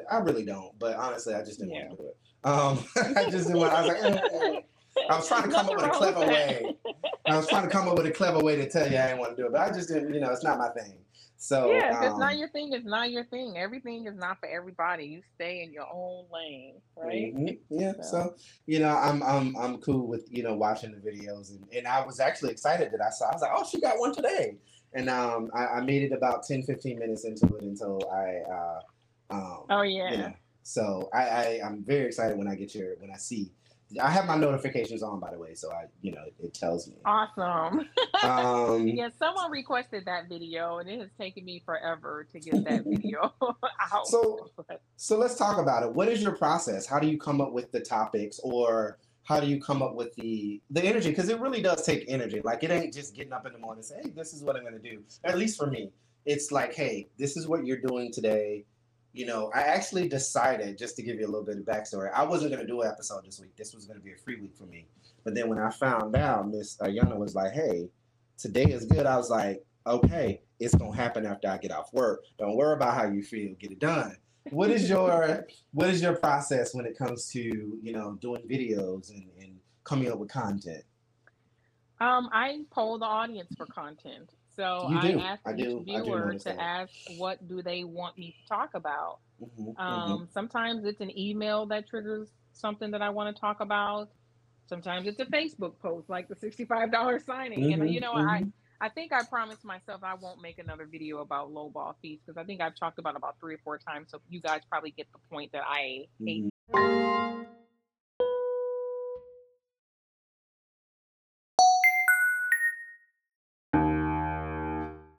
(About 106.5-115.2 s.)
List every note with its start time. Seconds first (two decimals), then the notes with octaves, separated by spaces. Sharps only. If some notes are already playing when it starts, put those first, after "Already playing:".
106.74 G#2 A#3 G4 G#4 F5 C6 A#6
108.20 B4
111.59 F#5
111.84 C7
112.08 F#6
112.52 A#6
113.73 D#2